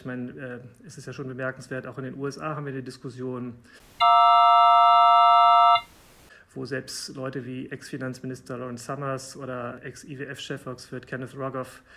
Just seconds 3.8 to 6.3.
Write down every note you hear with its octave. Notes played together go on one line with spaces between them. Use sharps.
F5 A#5 D6 E6